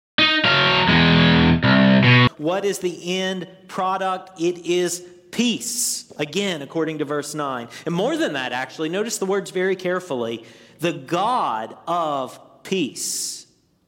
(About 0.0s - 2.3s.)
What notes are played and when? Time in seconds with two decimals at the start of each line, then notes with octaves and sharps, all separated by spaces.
0.19 D#4
0.44 F#3 F5
0.88 E2 G#3
1.64 C2
2.04 B2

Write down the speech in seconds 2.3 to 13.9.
What is the end product? It is peace. Again, according to verse 9. And more than that, actually, notice the words very carefully. The God of peace